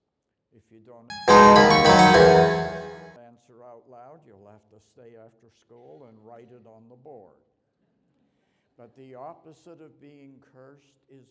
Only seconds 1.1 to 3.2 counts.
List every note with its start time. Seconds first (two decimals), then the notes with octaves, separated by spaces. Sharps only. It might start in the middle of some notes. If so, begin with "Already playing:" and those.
Already playing: G#5
1.28 B2 G#3 D#4
1.56 D#2 B5
1.71 C#6
1.85 D#3 F#3 B5
1.99 F#5
2.14 E2 G#5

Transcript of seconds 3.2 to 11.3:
answer out loud, you'll have to stay after school and write it on the board. But the opposite of being cursed is